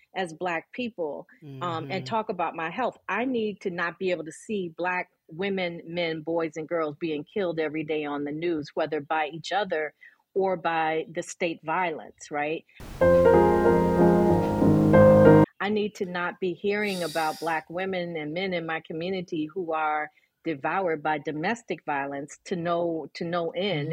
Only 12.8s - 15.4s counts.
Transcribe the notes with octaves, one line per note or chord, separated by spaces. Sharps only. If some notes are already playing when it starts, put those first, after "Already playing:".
F2 C5
A#4
F3 G#3 G#4
F2 A#4
F3 G#3
G#1
G#2 D#3
G#1 C5
D#3 A#4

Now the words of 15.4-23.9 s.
I need to not be hearing about Black women and men in my community who are devoured by domestic violence to no to no end Mhm.